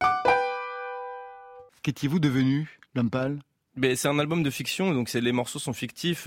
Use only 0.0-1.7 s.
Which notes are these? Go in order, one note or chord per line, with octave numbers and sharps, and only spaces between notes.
F#5 D6
B4 G5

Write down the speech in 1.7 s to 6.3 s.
Qu'étiez-vous devenu, l'homme pâle? Mais c'est un album de fiction, donc c'est les morceaux sont fictifs.